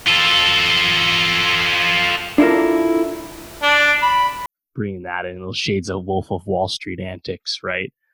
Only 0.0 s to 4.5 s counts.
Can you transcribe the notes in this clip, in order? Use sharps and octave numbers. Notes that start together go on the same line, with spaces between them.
F4 A4
D4 E4 F4 A4 A#4
D4
B5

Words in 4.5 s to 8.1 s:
bringing that in little shades of Wolf of Wall Street antics, right?